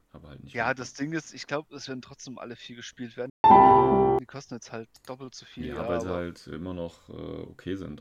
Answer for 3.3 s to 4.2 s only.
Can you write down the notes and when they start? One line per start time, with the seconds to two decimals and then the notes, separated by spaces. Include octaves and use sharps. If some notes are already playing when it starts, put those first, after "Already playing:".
3.44 A5
3.50 C2 G5 B5
3.70 C3
3.91 C2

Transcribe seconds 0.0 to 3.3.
Aber halt nicht. Ja, mehr. das Ding ist, ich glaube, es werden trotzdem alle vier gespielt werden.